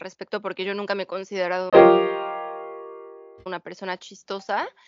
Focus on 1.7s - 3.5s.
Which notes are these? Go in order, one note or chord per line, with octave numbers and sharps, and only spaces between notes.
F4 G4 A#4 C5 C#5 D#5